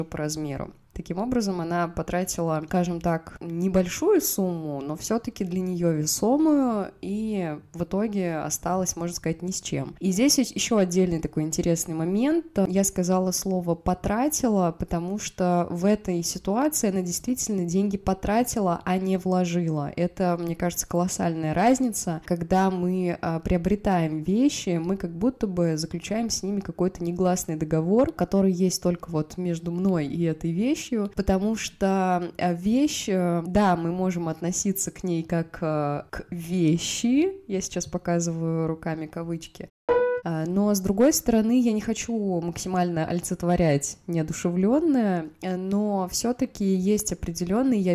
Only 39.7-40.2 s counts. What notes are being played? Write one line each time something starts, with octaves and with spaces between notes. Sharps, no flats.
B4